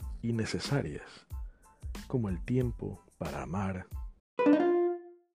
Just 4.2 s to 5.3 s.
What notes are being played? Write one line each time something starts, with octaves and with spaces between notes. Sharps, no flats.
B4
D4
D#4
F4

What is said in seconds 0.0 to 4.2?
y necesarias, como el tiempo para amar